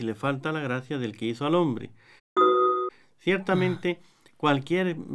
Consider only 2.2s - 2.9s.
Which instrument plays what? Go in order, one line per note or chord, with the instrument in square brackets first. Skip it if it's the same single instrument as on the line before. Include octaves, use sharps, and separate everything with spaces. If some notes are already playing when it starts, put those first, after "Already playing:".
[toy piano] F#4 B4 D#6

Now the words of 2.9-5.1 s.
Ciertamente, cualquier